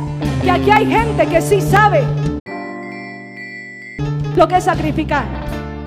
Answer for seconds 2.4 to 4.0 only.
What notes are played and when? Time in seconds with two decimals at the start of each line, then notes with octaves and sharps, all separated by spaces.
2.46 B2 G3 D4 F4 B6 D7
2.83 C7
2.92 B6 D7
3.37 B6 D7
3.82 C7